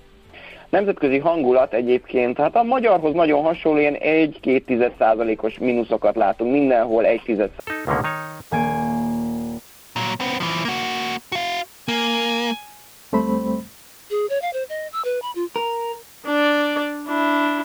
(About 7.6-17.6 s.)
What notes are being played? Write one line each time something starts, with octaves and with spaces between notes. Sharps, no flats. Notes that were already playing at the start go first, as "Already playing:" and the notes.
D#4 A4
C#2 B2 D3 D#3 A#3 C#4
D#3 D#4 C#5
D#1 A#3 G#5 G#6 D7
A#2 F#3
B3 C4
E3 F3
A#3 F#4
F#4 F5
A#3 G#5
D2 G3 A3 C4 C5 B5
G#4
C#5
F5
C5
D#5
E6
B4
B5
F4
A#4
D4 D5
D4 E4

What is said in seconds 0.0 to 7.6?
Nemzetközi hangulat egyébként, hát a magyarhoz nagyon hasonló, ilyen 1-2 os mínuszokat látunk mindenhol, 1